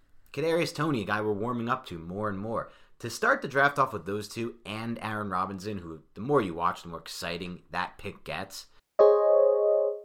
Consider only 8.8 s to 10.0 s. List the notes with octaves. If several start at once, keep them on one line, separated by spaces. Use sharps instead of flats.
G#4 C5 C#5 D#5